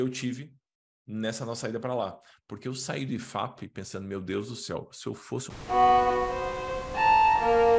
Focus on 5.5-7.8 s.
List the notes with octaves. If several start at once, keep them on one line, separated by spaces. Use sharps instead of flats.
B3 F#4
C5
A5 A#5
A#3 A#4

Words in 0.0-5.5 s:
eu tive nessa nossa ida para lá. Porque eu saí do IFAP pensando, meu Deus do céu, se eu fosse